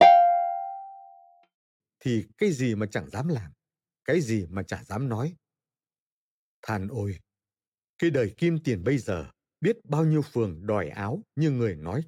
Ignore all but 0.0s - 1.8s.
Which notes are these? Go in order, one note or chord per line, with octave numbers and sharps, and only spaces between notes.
F5 G5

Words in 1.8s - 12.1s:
thì cái gì mà chẳng dám làm, cái gì mà chả dám nói. Than ôi, cái đời kim tiền bây giờ biết bao nhiêu phường đòi áo như người nói